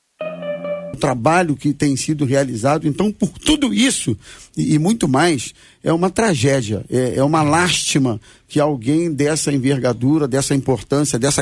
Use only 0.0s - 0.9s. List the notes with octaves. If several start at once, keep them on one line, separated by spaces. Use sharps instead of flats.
F2 D#5
D5
F2
D5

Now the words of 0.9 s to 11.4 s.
trabalho que tem sido realizado. Então, por tudo isso e, e muito mais, é uma tragédia, é, é, uma lástima que alguém dessa envergadura, dessa importância, dessa